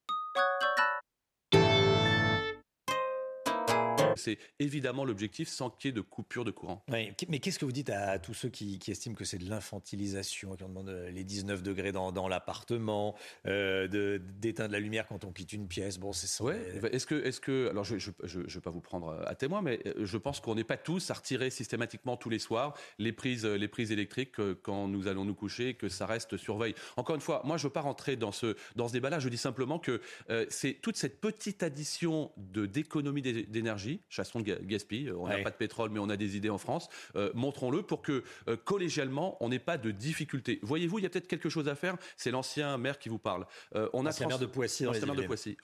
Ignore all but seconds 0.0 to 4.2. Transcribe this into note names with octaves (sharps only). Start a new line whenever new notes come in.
D#6
C#5 F#5 C#6 D#6 F#6 G#6
D5 C#6 E6 G6 F#7
A5 B5 E6 F#6 A6 A#6
G1 A2 E3 G4 A4
A6
C5 D#5
A#3 D#4 E4 B4
A#2 A#3 E4 G#4
A2 D#3 F3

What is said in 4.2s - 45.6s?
c'est évidemment l'objectif sans qu'il y ait de coupure de courant. Mais qu'est-ce que vous dites à tous ceux qui, qui estiment que c'est de l'infantilisation, qui en demandent les 19 9 degrés dans, dans l'appartement, euh, d'éteindre la lumière quand on quitte une pièce. Bon, c'est ça. Ouais. Est-ce que, est-ce que, alors je ne vais pas vous prendre à témoin, mais euh, je pense qu'on n'est pas tous à retirer systématiquement tous les soirs les prises, les prises électriques quand nous allons nous coucher, que ça reste surveille. Encore une fois, moi je ne veux pas rentrer dans ce, dans ce débat-là. Je dis simplement que euh, c'est toute cette petite addition de d'économie d'énergie, chassons de gaspille. On n'a pas de pétrole, mais on a des idées en France. Euh, montrons-le pour que collégialement on n'ait pas de difficultés. Voyez-vous, il y a peut-être quelque chose à faire. C'est l'ancien maire qui vous parle. on a maire de Poissy dans de Poissy.